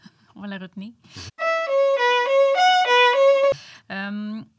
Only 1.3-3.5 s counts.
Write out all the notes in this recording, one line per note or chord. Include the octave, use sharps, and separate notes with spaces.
E5
C#5
B4
C#5
F#5
B4
C#5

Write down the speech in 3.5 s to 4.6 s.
Mhm.